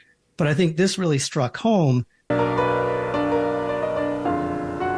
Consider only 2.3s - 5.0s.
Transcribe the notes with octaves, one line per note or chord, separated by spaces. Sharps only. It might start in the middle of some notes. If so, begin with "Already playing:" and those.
Already playing: B1 B2 F#3 A#3 D4 D5
A#4
B4
D4 D5
A#4
D5
D#5
D4 D5
F#1 F2 D3 F4 F5
F#4 F#5